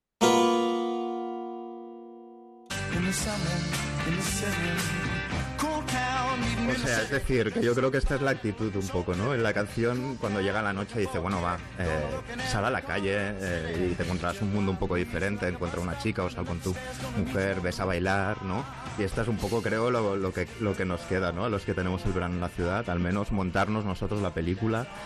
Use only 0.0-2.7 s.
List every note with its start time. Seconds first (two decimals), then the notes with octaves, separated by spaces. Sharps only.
0.21 A#3 B3 F4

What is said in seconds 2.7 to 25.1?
in the summer, in the city. Cool town, O sea, es decir, que yo creo que esta es la actitud un poco, ¿no? En la canción, cuando llega la noche, dice, bueno, va, eh, sal a la calle eh, y te encontrarás un mundo un poco diferente, encuentra una chica o sal con tu mujer, ves a bailar, ¿no? Y esta es un poco, creo, lo, lo que, lo que nos queda, ¿no? A los que tenemos el verano en la ciudad, al menos montarnos nosotros la película